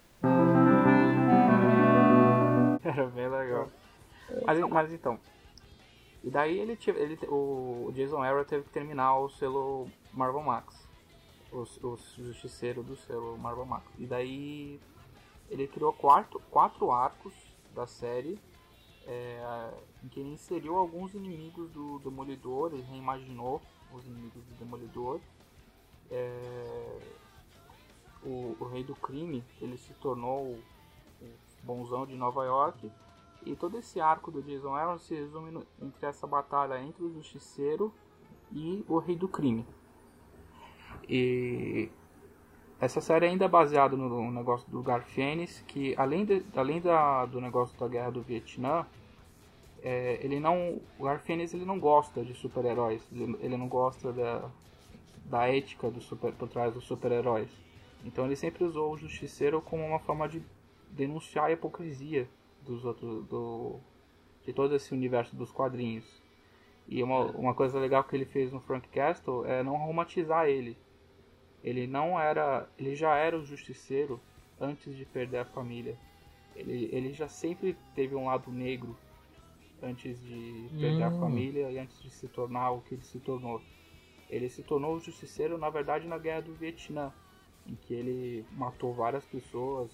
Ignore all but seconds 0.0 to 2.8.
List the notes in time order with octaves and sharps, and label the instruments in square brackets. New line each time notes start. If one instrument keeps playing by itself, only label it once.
[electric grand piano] C3 [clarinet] F3
[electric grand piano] E4
[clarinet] F3
[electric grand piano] C4
[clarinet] D4
[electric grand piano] G3
[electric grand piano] C3 [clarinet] D4
[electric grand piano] E4
C4
[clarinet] B3
[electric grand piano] G3
[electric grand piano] B2 [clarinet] A3
[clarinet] G3
[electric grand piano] B2 [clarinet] A3
[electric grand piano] D4
B3
B2
B2
D4
B3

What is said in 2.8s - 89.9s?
Era bem legal. Mas, mas então. E daí ele, tive, ele o Jason Aaron teve que terminar o selo Marvel Max. O, o justiceiro do selo Marvel Max. E daí ele criou quatro, quatro arcos da série. é, em que ele inseriu alguns inimigos do Demolidor, ele reimaginou os inimigos do Demolidor. É, o, o Rei do Crime, ele se tornou o bonzão de Nova York. E todo esse arco do Jason Aaron se resume no- entre essa batalha entre o Justiceiro e o Rei do Crime. E essa série ainda é baseada no negócio do Garfienes, que além, de, além da, do negócio da guerra do Vietnã, é, ele não, o Garfienes ele não gosta de super-heróis, ele, ele não gosta da, da ética do super, por trás dos super-heróis. Então ele sempre usou o Justiceiro como uma forma de denunciar a hipocrisia dos outros do de todo esse universo dos quadrinhos. E uma, uma coisa legal que ele fez no Frank Castle é não romantizar ele. Ele não era, ele já era o justiceiro antes de perder a família. Ele, ele já sempre teve um lado negro antes de perder a Hum. família e antes de se tornar o que ele se tornou. Ele se tornou o justiceiro, na verdade, na guerra do Vietnã, em que ele matou várias pessoas.